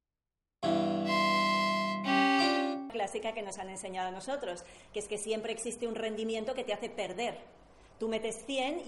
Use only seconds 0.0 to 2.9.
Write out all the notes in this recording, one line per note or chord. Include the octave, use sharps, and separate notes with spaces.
G2 B2 E3
E5 C6
C#4 G4
D4 F4 D6